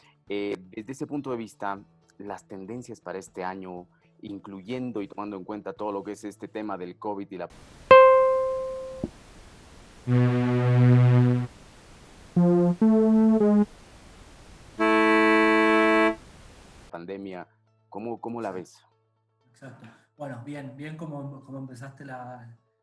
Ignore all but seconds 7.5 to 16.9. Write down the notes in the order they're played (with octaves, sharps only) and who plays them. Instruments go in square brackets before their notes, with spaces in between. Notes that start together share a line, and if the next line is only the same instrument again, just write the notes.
[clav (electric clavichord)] C5
[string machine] B2
[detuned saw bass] F3
A3
G#3
[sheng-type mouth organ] A3 E4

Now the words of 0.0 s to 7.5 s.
Eh, desde ese punto de vista, las tendencias para este año, incluyendo y tomando en cuenta todo lo que es este tema del COVID y la